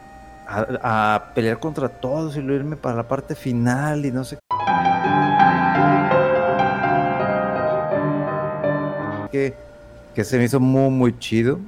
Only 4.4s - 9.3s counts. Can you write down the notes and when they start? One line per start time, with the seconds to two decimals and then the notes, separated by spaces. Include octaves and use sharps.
4.51 B5
4.60 G#5
4.67 F2 G5
4.85 G5
5.04 D3 G3 G#5
5.22 G#5
5.39 F2 G5
5.75 D3 G3 F5
6.11 D2 C5
6.35 F5
6.47 C3 G3
6.59 G5
6.83 D2 F5
7.20 C3 G3 D#5
7.55 D#2 D#5
7.91 D3 G3 D5
8.27 D#2 D#5
8.63 D3 G3 D5
9.00 G#2